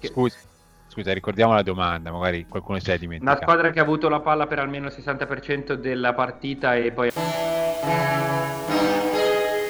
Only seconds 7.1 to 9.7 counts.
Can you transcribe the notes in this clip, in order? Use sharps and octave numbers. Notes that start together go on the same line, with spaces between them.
E3 D4
C#3 E3
G2 B3 D#4
G#4 A4 D#5